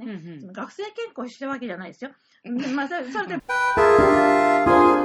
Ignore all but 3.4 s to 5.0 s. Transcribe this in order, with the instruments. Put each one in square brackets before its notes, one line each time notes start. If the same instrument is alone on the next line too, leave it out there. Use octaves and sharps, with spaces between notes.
[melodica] B4 G5
[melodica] F4 E5 A5 [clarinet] G#4 [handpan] A#4
[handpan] D4 G4 [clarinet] F5
[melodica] A#3 G#4 G#5 [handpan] D4 C5 [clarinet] F4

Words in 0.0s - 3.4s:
うんうんその学生健康してるわけじゃないですよ。でまあ、それで、